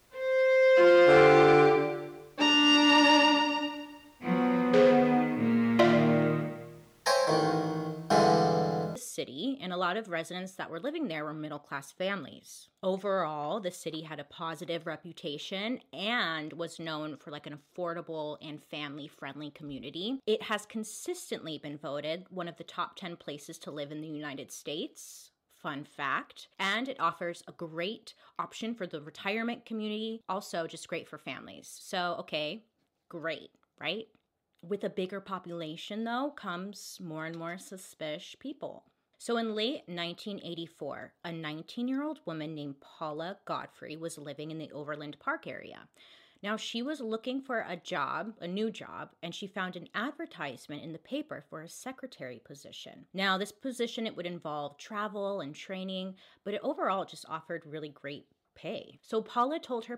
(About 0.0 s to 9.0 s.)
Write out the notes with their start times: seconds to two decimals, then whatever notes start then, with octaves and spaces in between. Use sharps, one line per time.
0.15 C5
0.77 F4
1.08 D3 G4
2.38 D4 A#5
4.23 F3 F#3 B3
4.73 D#3 G#4 C5
5.38 A#2 G#3 A#3
5.79 D#3 F4 D5 E5 F5
7.06 C5 C#5 E5 G5 G#5 A#5
7.27 A1 D#3
8.11 G2 B2 D3 E3 G#3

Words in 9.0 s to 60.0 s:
city, and a lot of residents that were living there were middle class families. Overall, the city had a positive reputation and was known for like an affordable and family friendly community. It has consistently been voted one of the top 10 places to live in the United States fun fact. And it offers a great option for the retirement community, also just great for families. So, okay, great, right? With a bigger population, though, comes more and more suspicious people. So, in late 1984, a 19 year old woman named Paula Godfrey was living in the Overland Park area. Now, she was looking for a job, a new job, and she found an advertisement in the paper for a secretary position. Now, this position it would involve travel and training, but it overall just offered really great pay. So Paula told her